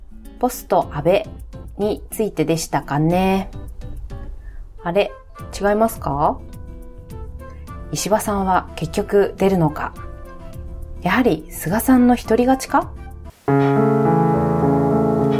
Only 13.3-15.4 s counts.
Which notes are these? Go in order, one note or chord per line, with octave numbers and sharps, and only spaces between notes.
C#3
A3
E3
E2
C#3
A3
C#3